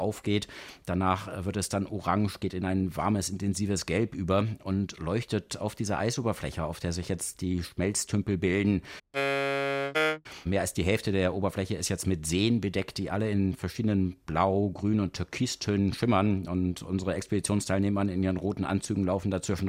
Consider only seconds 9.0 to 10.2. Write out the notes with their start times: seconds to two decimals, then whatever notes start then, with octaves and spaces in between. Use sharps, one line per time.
9.15 C#3
9.95 D#3